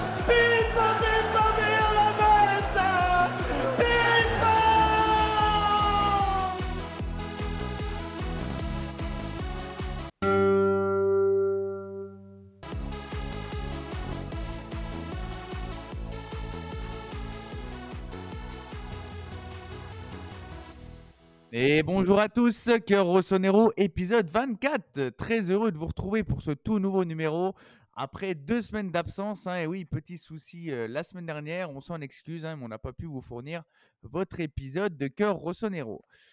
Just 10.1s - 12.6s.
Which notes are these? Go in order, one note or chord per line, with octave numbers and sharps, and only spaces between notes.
G2 G3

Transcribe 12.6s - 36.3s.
Et bonjour à tous, Cœur Rossonero, épisode 24. Très heureux de vous retrouver pour ce tout nouveau numéro. Après deux semaines d'absence, hein, et oui, petit souci euh, la semaine dernière, on s'en excuse, hein, mais on n'a pas pu vous fournir votre épisode de Cœur Rossonero.